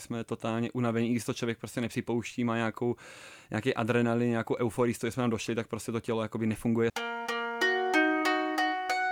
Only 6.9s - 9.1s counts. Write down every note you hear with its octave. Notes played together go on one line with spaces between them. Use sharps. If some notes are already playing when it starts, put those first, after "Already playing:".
A#3
A#3
F#4
D#4
F#4
F#4
F#5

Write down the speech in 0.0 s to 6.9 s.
jsme totálně unavení, i když to člověk prostě nepřipouští, má nějakou, nějaký adrenalin, nějakou euforii, z toho, jsme tam došli, tak prostě to tělo jakoby nefunguje,